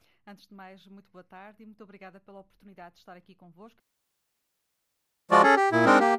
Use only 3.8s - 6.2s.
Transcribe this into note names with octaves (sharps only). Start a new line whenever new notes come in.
F3 G#3 F4 F#4 D5
C#4 G#4 A4
G4
A#2 E4
G#3 C4 D4 D#4 A#4
A#3 G4